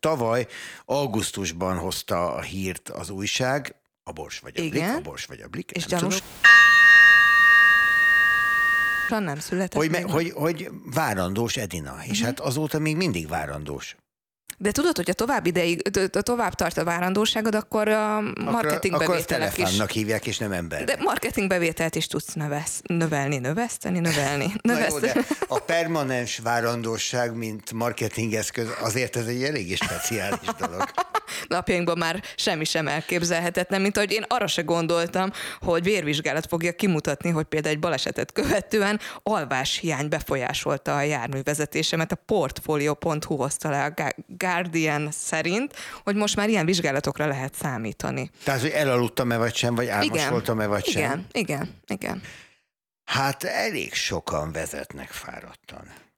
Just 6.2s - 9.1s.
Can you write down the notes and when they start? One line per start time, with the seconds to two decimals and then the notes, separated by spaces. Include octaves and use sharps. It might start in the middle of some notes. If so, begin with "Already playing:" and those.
6.44 D6 G#6 A#6 F7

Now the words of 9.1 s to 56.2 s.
tudom, nem született hogy, meg, hogy, hogy várandós Edina, és uh-huh. hát azóta még mindig várandós. De tudod, hogy a tovább ideig, tovább tart a várandóságod, akkor a marketing akkor, bevételek akkor is. hívják, és nem ember. De marketing bevételt is tudsz növesz, növelni, növeszteni, növelni. Na jó, de a permanens várandóság, mint marketingeszköz, azért ez egy eléggé speciális dolog. Napjainkban már semmi sem elképzelhetetlen, mint ahogy én arra se gondoltam, hogy vérvizsgálat fogja kimutatni, hogy például egy balesetet követően alváshiány befolyásolta a járművezetésemet. A portfolio.hu hozta le a Guardian szerint, hogy most már ilyen vizsgálatokra lehet számítani. Tehát, hogy elaludtam-e vagy sem, vagy álmos igen, voltam-e vagy igen, sem? Igen, igen, Hát elég sokan vezetnek fáradtan.